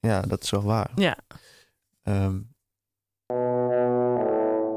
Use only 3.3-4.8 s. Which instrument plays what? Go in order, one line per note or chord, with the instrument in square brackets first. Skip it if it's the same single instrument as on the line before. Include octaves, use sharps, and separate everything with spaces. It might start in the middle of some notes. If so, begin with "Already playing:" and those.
Already playing: [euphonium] B2
B2
A2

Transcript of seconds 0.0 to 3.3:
Ja, dat is wel waar. Ja. Ehm,